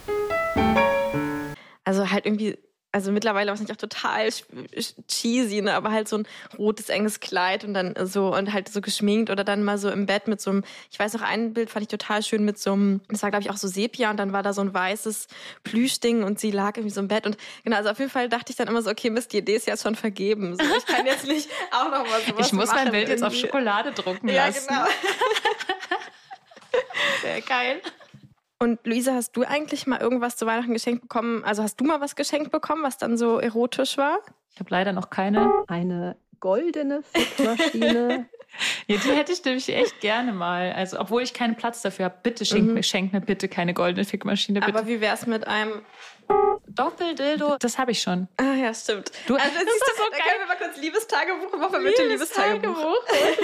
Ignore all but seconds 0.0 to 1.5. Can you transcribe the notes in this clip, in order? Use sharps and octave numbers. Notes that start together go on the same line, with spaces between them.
G#4
E5
D#1 A3 G5
C#5 A#5 G#6 D7
D3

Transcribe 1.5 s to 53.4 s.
also halt irgendwie also mittlerweile war es nicht auch total cheesy, ne? aber halt so ein rotes, enges Kleid und dann so und halt so geschminkt oder dann mal so im Bett mit so einem, ich weiß noch, ein Bild fand ich total schön mit so einem, das war glaube ich auch so Sepia und dann war da so ein weißes Plüschding und sie lag irgendwie so im Bett und genau, also auf jeden Fall dachte ich dann immer so, okay, Mist, die Idee ist jetzt schon vergeben. So, ich kann jetzt nicht auch noch mal sowas Ich muss machen mein Bild jetzt auf Schokolade drucken lassen. Ja, genau. Sehr geil. Und Luisa, hast du eigentlich mal irgendwas zu Weihnachten geschenkt bekommen? Also hast du mal was geschenkt bekommen, was dann so erotisch war? Ich habe leider noch keine. Eine goldene Fickmaschine. ja, die hätte ich nämlich echt gerne mal. Also, obwohl ich keinen Platz dafür habe. Bitte schenk, mhm. mir, schenk mir bitte keine goldene Fickmaschine. Bitte. Aber wie wär's mit einem Doppeldildo? Das habe ich schon. Ah ja, stimmt. Du, also, das ist so geil. Können wir mal kurz Liebestagebuch machen? Bitte Liebestagebuch.